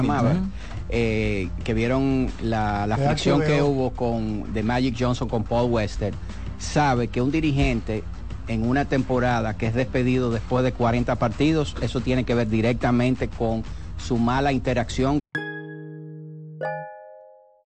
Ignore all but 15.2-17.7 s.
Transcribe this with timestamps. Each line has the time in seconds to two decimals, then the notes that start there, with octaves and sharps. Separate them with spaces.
15.35 D#3 G#4 G#6
16.61 C5 D#5 G#5